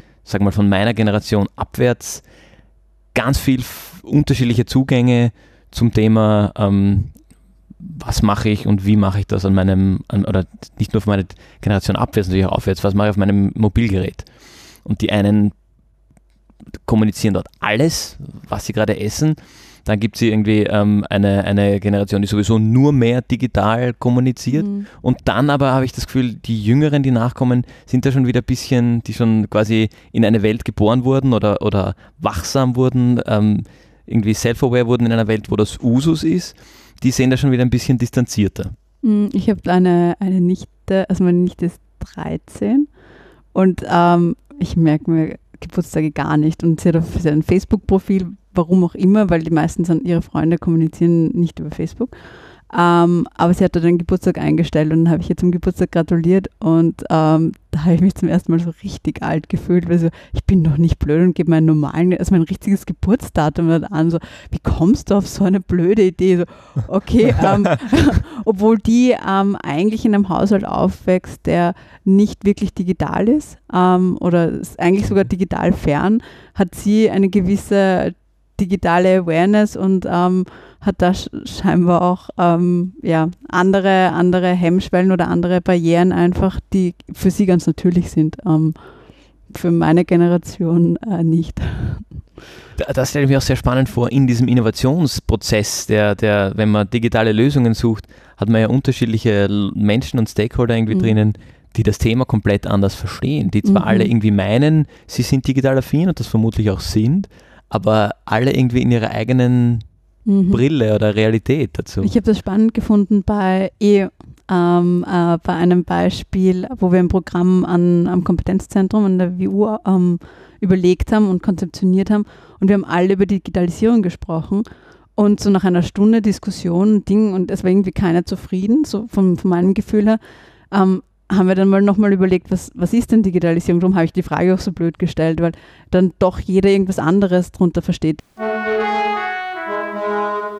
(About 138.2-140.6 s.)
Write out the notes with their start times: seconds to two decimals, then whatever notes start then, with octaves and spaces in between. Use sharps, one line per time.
138.39 A3 F#4
138.64 A3
138.77 G#4
138.90 A3
139.16 F#4
139.55 E4
139.67 G#3
139.93 G#3 E4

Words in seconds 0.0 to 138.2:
sag mal, von meiner Generation abwärts ganz viel unterschiedliche Zugänge zum Thema, ähm, was mache ich und wie mache ich das an meinem, an, oder nicht nur von meiner Generation abwärts, natürlich auch aufwärts, was mache ich auf meinem Mobilgerät. Und die einen kommunizieren dort alles, was sie gerade essen dann gibt es irgendwie ähm, eine, eine Generation, die sowieso nur mehr digital kommuniziert. Mhm. Und dann aber habe ich das Gefühl, die Jüngeren, die nachkommen, sind da schon wieder ein bisschen, die schon quasi in eine Welt geboren wurden oder, oder wachsam wurden, ähm, irgendwie self-aware wurden in einer Welt, wo das Usus ist. Die sehen da schon wieder ein bisschen distanzierter. Mhm, ich habe eine, eine Nichte, also meine Nichte ist 13 und ähm, ich merke mir Geburtstage gar nicht. Und sie hat auf sein Facebook-Profil warum auch immer, weil die meisten sind, ihre Freunde kommunizieren nicht über Facebook. Ähm, aber sie hat da den Geburtstag eingestellt und dann habe ich ihr zum Geburtstag gratuliert und ähm, da habe ich mich zum ersten Mal so richtig alt gefühlt, weil so, ich bin doch nicht blöd und gebe meinen normalen, also mein richtiges Geburtsdatum an. So, wie kommst du auf so eine blöde Idee? So, okay, ähm, obwohl die ähm, eigentlich in einem Haushalt aufwächst, der nicht wirklich digital ist ähm, oder ist eigentlich sogar digital fern, hat sie eine gewisse digitale Awareness und ähm, hat da scheinbar auch ähm, ja, andere, andere Hemmschwellen oder andere Barrieren einfach, die für sie ganz natürlich sind. Ähm, für meine Generation äh, nicht. Das stelle ich mir auch sehr spannend vor. In diesem Innovationsprozess, der, der, wenn man digitale Lösungen sucht, hat man ja unterschiedliche Menschen und Stakeholder irgendwie mhm. drinnen, die das Thema komplett anders verstehen, die zwar mhm. alle irgendwie meinen, sie sind digital affin und das vermutlich auch sind, aber alle irgendwie in ihrer eigenen mhm. Brille oder Realität dazu. Ich habe das spannend gefunden bei e, ähm, äh, bei einem Beispiel, wo wir ein Programm an, am Kompetenzzentrum an der WU ähm, überlegt haben und konzeptioniert haben und wir haben alle über Digitalisierung gesprochen und so nach einer Stunde Diskussion, Ding und es war irgendwie keiner zufrieden, so von, von meinem Gefühl her. Ähm, haben wir dann mal nochmal überlegt, was, was ist denn Digitalisierung? Darum habe ich die Frage auch so blöd gestellt, weil dann doch jeder irgendwas anderes drunter versteht.